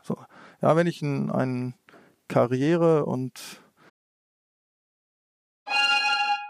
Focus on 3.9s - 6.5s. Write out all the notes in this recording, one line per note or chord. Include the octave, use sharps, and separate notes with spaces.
G#5 F6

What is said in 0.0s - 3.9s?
So, ja, wenn ich ein, ein Karriere und